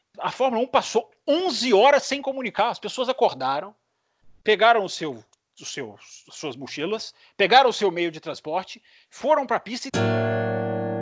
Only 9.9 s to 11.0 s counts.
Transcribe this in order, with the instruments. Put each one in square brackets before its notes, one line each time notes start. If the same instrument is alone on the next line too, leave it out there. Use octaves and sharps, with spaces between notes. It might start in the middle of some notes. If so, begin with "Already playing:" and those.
[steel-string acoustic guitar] A2 F#3 A#3 D4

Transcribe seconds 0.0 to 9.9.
A Fórmula 1 passou 11 horas sem comunicar, as pessoas acordaram, pegaram o seu os seus, suas mochilas, pegaram o seu meio de transporte, foram para a pista e